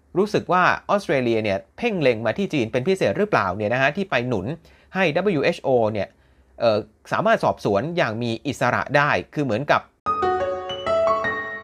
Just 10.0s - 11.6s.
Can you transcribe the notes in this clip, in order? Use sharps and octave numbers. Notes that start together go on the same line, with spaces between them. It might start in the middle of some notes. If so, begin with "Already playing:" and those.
D#6
F#4
C#5
F#7
E5
C#6
A#6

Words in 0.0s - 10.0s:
รู้สึกว่าออสเตรเลียเนี่ยเพ่งเล็งมาที่จีนเป็นพิเศษหรือเปล่าเนี่ยนะฮะที่ไปหนุน ให้ WHO เนี่ย สามารถสอบสวนอย่างมีอิสระได้ คือเหมือนกับ